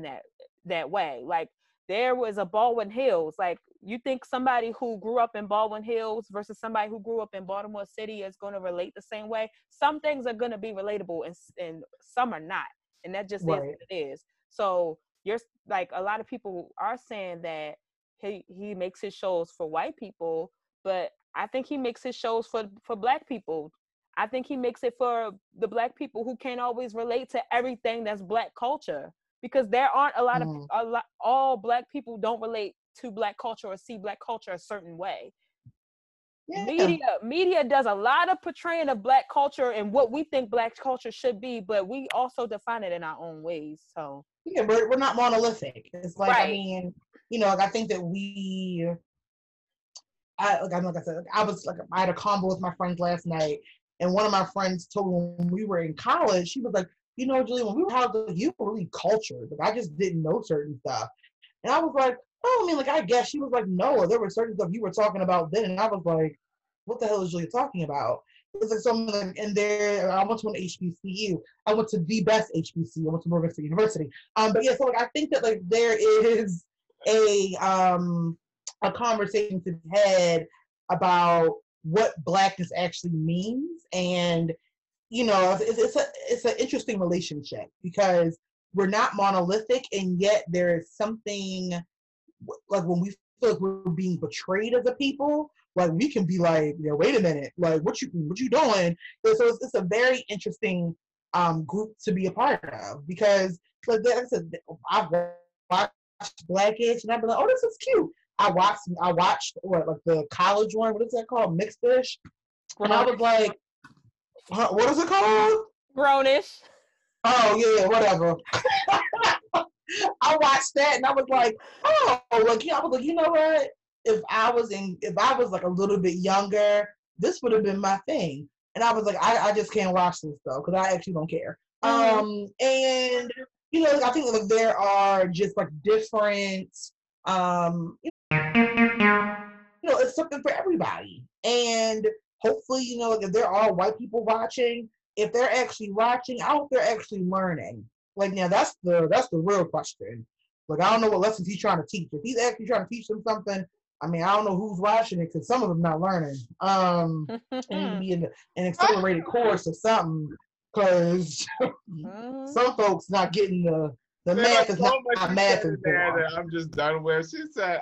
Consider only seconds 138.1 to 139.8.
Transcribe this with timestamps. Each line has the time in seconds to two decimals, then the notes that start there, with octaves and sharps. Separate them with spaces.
138.31 D#3
138.55 A#3
138.77 A#3
139.00 G#3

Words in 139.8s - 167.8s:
know, it's something for everybody. And hopefully, you know, if there are white people watching, if they're actually watching, I hope they're actually learning. Like now that's the that's the real question. Like I don't know what lessons he's trying to teach. If he's actually trying to teach them something, I mean, I don't know who's watching it because some of them not learning. Um, and be in an accelerated course or something because mm-hmm. some folks not getting the the There's math is so not, not math. That I'm just done with. It. She said,